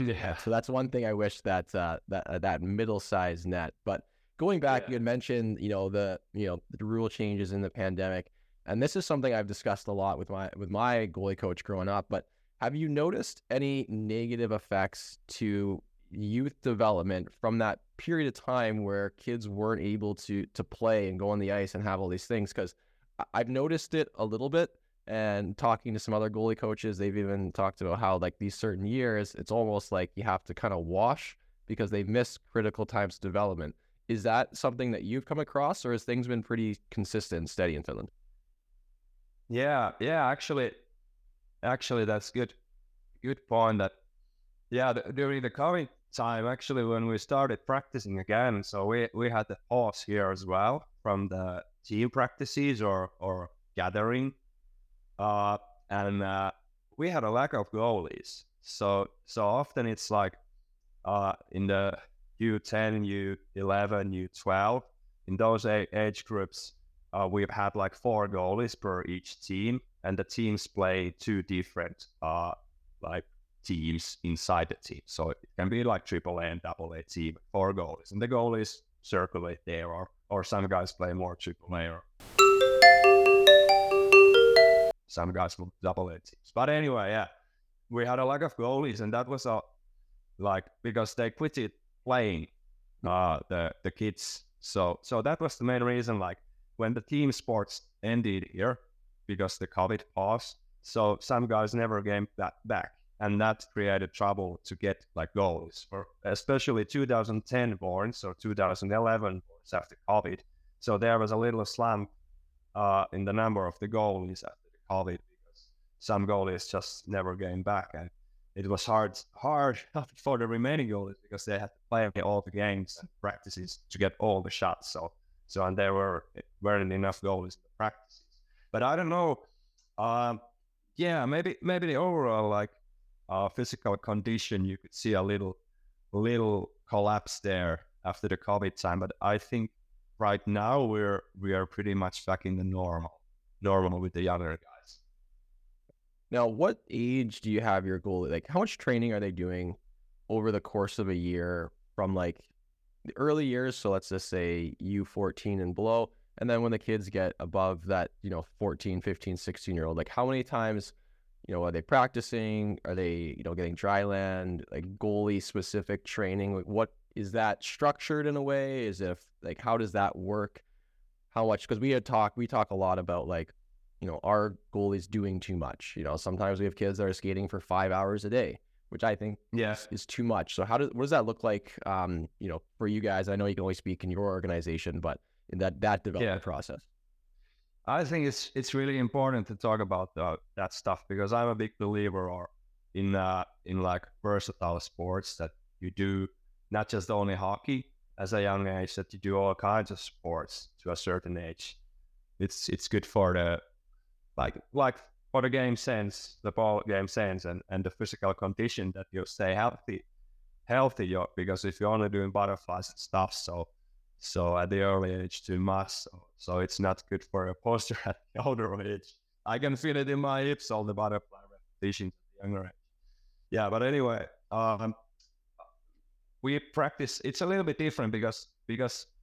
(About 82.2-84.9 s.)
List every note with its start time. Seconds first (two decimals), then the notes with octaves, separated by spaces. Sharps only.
82.39 G4 E6
82.61 C5
82.82 F5 A6
83.04 G4
83.26 G4
83.47 D5
83.69 G5
83.91 G4
84.13 G4
84.34 A#4
84.56 E5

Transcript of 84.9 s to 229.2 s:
some guys more double A teams. But anyway, yeah, we had a lack of goalies, and that was a like because they quit it playing uh, the the kids. So so that was the main reason. Like when the team sports ended here because the COVID paused, so some guys never came that back and that created trouble to get like goals for especially 2010 borns or 2011 borns after COVID. So there was a little slump uh, in the number of the goalies after the COVID because some goalies just never came back, and it was hard hard for the remaining goalies because they had to play all the games and practices to get all the shots. So so and there were weren't enough goalies in the practices. But I don't know. Um, yeah, maybe maybe the overall like uh, physical condition, you could see a little little collapse there after the COVID time. But I think right now we're we are pretty much back in the normal normal with the younger guys. Now, what age do you have your goalie? Like, how much training are they doing over the course of a year from like the early years? So let's just say U14 and below. And then when the kids get above that, you know, 14, 15, 16 year old, like how many times you know, are they practicing? Are they, you know, getting dry land, like goalie specific training? Like what is that structured in a way? Is if like how does that work? How much? Because we had talked, we talk a lot about like you know, our goalie's doing too much. You know, sometimes we have kids that are skating for five hours a day, which I think Yeah. is too much. So how does what does that look like? Um, you know, for you guys, I know you can only speak in your organization, but in that that development Yeah. process. I think it's it's really important to talk about that stuff because I'm a big believer or in uh, in like versatile sports that you do not just only hockey as a young age that you do all kinds of sports to a certain age. It's it's good for the like like for the game sense, the ball game sense, and and the physical condition that you stay healthy, healthy. because if you're only doing butterflies and stuff, so so at the early age too much, so, so it's not good for your posture at the older age. I can feel it in my hips, all the butterfly repetitions at the younger age. Yeah, but anyway, um, we practice. It's a little bit different because because